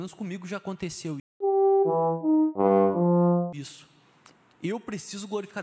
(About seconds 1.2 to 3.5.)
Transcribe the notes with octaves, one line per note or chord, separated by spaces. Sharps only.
G4
E3
D#4
G2
F3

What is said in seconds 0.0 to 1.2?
menos comigo já aconteceu